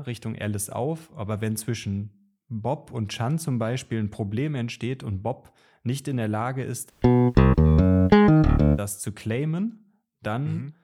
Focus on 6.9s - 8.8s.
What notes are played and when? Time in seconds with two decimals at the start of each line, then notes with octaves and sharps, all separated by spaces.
7.04 B2
7.37 C2
7.58 D#2
7.78 F#2
8.12 G#3
8.28 D#3
8.44 D1
8.59 D2